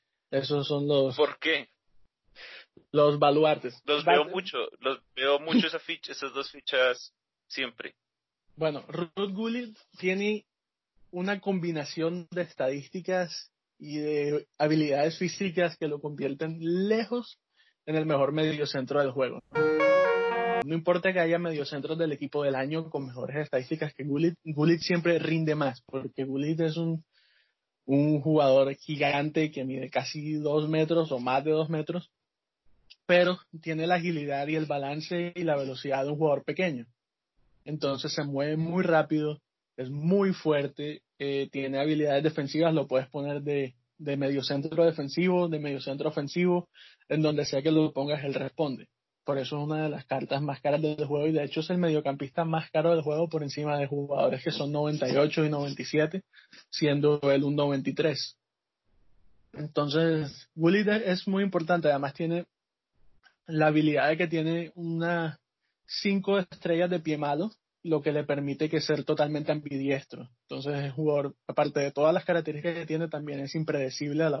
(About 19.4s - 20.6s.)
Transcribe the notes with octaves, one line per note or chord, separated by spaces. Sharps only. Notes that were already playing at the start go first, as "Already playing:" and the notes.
D#3 A#4
C#5
F#3
A#4
A#3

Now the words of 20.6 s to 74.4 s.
No importa que haya mediocentros del equipo del año con mejores estadísticas que Gullit, Gullit siempre rinde más, porque Gullit es un, un jugador gigante que mide casi dos metros o más de dos metros, pero tiene la agilidad y el balance y la velocidad de un jugador pequeño. Entonces se mueve muy rápido, es muy fuerte, eh, tiene habilidades defensivas, lo puedes poner de de medio centro defensivo, de medio centro ofensivo, en donde sea que lo pongas, él responde. Por eso es una de las cartas más caras del juego y de hecho es el mediocampista más caro del juego por encima de jugadores que son 98 y 97, siendo él un 93. Entonces, Willy es muy importante, además tiene la habilidad de que tiene una cinco estrellas de pie malo, lo que le permite que ser totalmente ambidiestro. Entonces el jugador, aparte de todas las características que tiene, también es impredecible a la